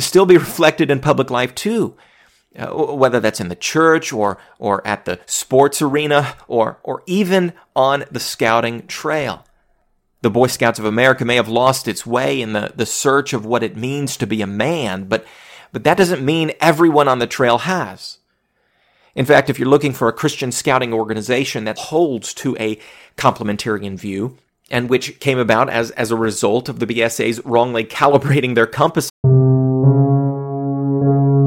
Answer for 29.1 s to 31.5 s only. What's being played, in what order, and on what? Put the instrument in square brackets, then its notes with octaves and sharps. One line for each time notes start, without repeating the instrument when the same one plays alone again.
[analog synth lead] C3
C#3
C#3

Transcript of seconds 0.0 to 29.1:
still be reflected in public life too. Uh, whether that's in the church or, or at the sports arena or, or even on the scouting trail. The Boy Scouts of America may have lost its way in the, the search of what it means to be a man, but, but that doesn't mean everyone on the trail has. In fact, if you're looking for a Christian scouting organization that holds to a complementarian view, and which came about as, as a result of the BSA's wrongly calibrating their compass